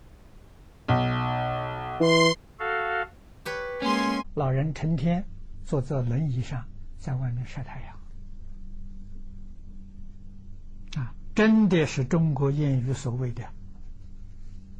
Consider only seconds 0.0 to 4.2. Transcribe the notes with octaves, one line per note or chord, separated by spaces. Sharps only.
B1
E3 C6
F#4 A4 F5
G4 B4 C#5
G#3 A#3 C#4 G#5 C6